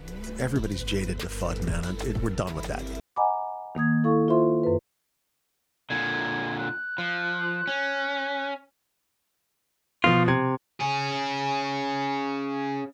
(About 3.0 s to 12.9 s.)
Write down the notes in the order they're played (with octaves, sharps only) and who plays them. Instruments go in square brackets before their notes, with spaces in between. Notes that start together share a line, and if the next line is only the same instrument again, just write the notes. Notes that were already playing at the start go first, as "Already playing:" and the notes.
[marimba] D#5 F#5 G#5 A#5 B5 D6
D#3 A#3 D#6 G#6
E4 A4 F5 C#6
F4 C5 E5 C6
F#2 B4
[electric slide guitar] A#2 D3 [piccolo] G#6
[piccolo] F#6
[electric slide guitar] F3
C#4
[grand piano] B2 F3 [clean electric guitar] F4
[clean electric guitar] C3 [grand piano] G#6
[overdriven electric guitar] C#4 G#4